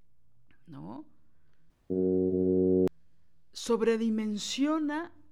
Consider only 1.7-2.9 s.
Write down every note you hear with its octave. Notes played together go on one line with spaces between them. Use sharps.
F#2
F#2